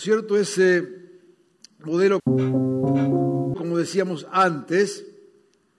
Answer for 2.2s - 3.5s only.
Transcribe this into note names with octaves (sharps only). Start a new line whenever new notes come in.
C3
C4
C#3
F4